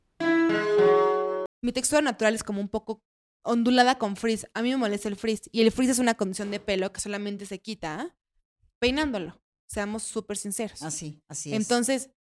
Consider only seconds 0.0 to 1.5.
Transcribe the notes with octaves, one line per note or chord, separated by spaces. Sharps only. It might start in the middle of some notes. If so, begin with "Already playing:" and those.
E4
G#3
F#3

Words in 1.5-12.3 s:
mi textura natural es como un poco ondulada con frizz. A mí me molesta el frizz. Y el frizz es una condición de pelo que solamente se quita peinándolo. Seamos súper sinceros. Así, así es. Entonces,